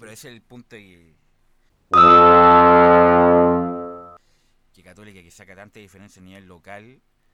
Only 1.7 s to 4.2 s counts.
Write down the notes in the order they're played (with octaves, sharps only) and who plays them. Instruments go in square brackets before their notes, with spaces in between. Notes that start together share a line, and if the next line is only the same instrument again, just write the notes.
[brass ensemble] F2 [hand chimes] D#6 E6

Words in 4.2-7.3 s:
que Católica que saca tanta diferencia a nivel local.